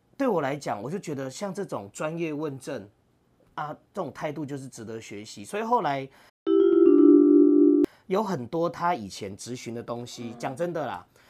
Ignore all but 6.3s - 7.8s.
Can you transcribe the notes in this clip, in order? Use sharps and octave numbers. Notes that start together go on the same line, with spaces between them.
E4 G4
F4
E4
D4
E4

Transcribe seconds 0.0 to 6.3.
对我来讲，我就觉得像这种专业问政啊，这种态度就是值得学习。所以后来